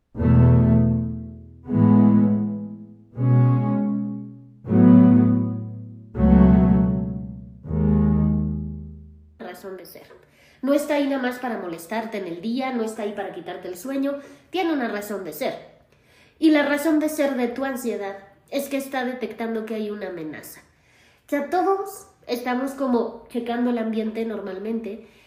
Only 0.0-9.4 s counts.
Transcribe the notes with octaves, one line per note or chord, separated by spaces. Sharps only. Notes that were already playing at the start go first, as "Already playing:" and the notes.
E2 B2 A3
A2 E3 G#3 B3
B2 G#3 C#4
A2 F#3 B3
C#2 B2 F#3 A3
D#2 D#3 G#3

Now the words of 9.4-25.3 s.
razón de ser. No está ahí nada más para molestarte en el día, no está ahí para quitarte el sueño, tiene una razón de ser. Y la razón de ser de tu ansiedad es que está detectando que hay una amenaza. Que a todos estamos como checando el ambiente normalmente